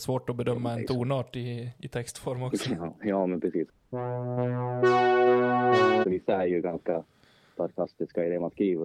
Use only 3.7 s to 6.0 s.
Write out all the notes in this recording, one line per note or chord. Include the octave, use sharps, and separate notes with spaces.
B2
B2
B2 F#4
B2
A2 F#4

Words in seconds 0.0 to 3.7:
svårt att bedöma en tonart i, i textform också. Ja, ja, men precis.